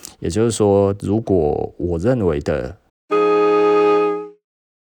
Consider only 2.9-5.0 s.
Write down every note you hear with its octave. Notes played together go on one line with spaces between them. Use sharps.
F3 D#4 G#4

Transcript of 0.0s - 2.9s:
也就是说，如果我认为的